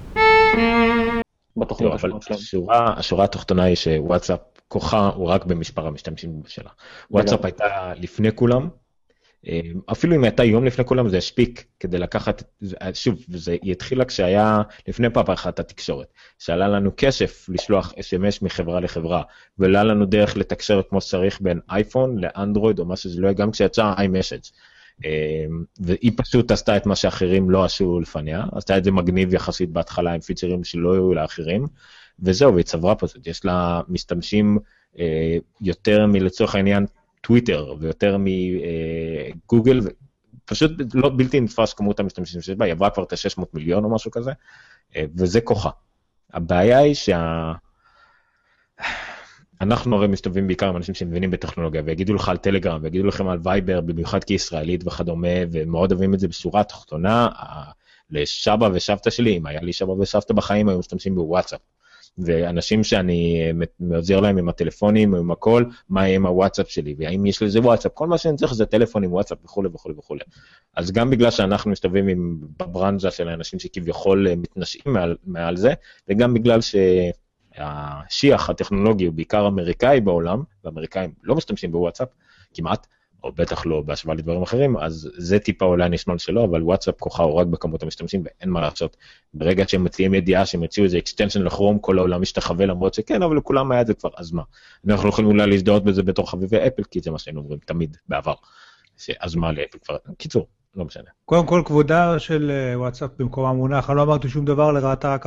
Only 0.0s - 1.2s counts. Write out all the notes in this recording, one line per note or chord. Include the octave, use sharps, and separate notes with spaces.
A4
A#3